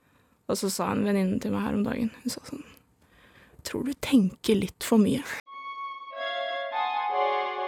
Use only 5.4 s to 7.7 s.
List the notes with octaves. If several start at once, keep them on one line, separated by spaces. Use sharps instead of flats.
C#6
C#5 E5 F5 G#6
F#5 G#5 A5 C6 D#6
F#4 G#4 C#5 D5 F#5 C6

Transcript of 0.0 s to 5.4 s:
Og så sa en venninne til meg her om dagen Hun sa sånn Tror du tenker litt for mye?